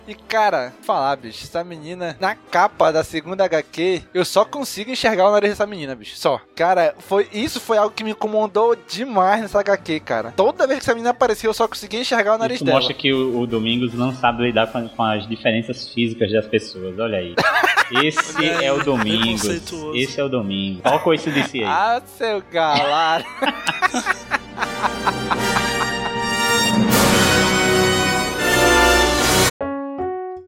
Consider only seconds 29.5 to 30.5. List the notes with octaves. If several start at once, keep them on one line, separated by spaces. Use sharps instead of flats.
C#4
F#4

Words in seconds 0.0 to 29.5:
E cara, falar, bicho, essa menina, na capa da segunda HQ, eu só consigo enxergar o nariz dessa menina, bicho. Só. Cara, foi, isso foi algo que me incomodou demais nessa HQ, cara. Toda vez que essa menina aparecia, eu só conseguia enxergar o nariz Isso dela. mostra que o, o Domingos não sabe lidar com, com as diferenças físicas das pessoas. Olha aí. Esse é, o domingo. Esse é o domingo. Qual coisa de si aí? Ah, seu galar.